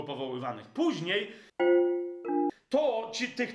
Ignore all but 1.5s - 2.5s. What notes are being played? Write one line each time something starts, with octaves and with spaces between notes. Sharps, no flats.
F4 C5 G5
D4 F4 A#4